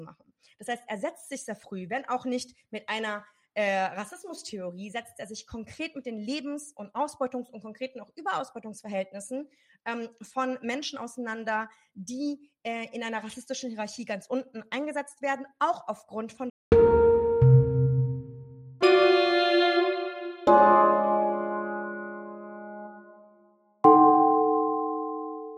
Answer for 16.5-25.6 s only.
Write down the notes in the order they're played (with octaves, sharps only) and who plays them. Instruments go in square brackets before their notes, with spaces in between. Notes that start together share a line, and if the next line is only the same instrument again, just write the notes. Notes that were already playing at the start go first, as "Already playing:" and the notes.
[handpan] A#4
C3
[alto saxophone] F4 [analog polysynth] F#4 D5 D#7
[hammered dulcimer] G#3 [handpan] F4 C#5 D5
[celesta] D#4 A4 F#5 G5 C6